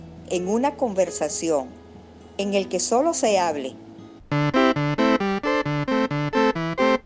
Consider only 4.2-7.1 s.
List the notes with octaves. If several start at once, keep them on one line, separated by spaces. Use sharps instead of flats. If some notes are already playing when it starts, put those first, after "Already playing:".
D3
C4 E4 G4
D3
A3 C4 E4
G3
D4 A4 C5
D3
A3 C4
D3
A3 C4 A4
E3
A3 C4 G4 C5